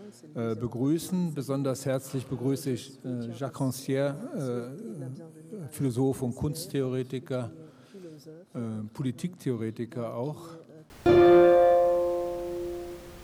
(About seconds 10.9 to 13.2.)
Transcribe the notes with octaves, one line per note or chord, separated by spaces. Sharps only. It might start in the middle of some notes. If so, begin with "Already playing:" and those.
F3 F4 D5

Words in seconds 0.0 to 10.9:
äh, begrüßen. Besonders herzlich begrüße ich äh, Jacques Rancière, Philosoph und Kunsttheoretiker, Politiktheoretiker auch.